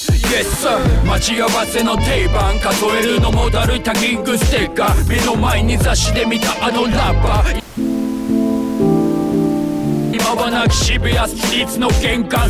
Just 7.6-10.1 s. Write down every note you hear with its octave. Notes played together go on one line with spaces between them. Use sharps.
A3 C4 E4
A3 C4 E4
E3 A3 D4 G4
E3 A3 D4 G4
D3 A3 D4 F4